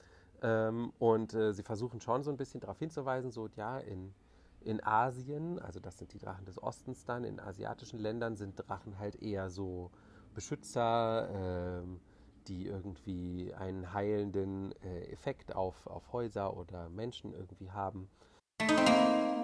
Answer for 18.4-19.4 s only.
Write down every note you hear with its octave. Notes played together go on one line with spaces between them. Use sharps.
A3
D#4
C4
A#3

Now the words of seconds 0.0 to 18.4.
Ähm, und äh, sie versuchen schon so ein bisschen darauf hinzuweisen, so ja, in, in Asien, also das sind die Drachen des Ostens dann, in asiatischen Ländern sind Drachen halt eher so Beschützer, ähm, die irgendwie einen heilenden äh, Effekt auf, auf Häuser oder Menschen irgendwie haben.